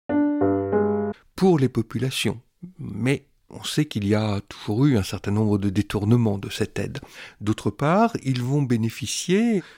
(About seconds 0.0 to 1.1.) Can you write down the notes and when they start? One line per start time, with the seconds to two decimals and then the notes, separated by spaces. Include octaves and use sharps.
0.09 D4
0.41 G2
0.72 G#3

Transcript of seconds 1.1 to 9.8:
pour les populations. Mais on sait qu'il y a toujours eu un certain nombre de détournements de cette aide. D'autre part, ils vont bénéficier